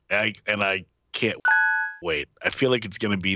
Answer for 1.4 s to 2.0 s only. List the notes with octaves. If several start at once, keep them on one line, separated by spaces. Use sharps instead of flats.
A5 F#6 G#6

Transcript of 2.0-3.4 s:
wait. I feel like it's going to be